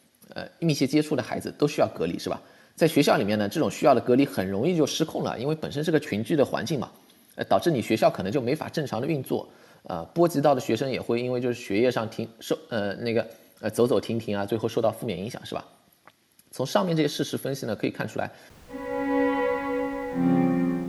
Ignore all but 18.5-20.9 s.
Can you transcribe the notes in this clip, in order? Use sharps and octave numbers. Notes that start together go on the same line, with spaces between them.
C#4 B4
C#3 F3 G3 C4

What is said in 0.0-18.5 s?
呃，密切接触的孩子都需要隔离，是吧？在学校里面呢，这种需要的隔离很容易就失控了，因为本身是个群聚的环境嘛，呃，导致你学校可能就没法正常的运作，呃，波及到的学生也会因为就是学业上停受呃那个呃走走停停啊，最后受到负面影响，是吧？从上面这些事实分析呢，可以看出来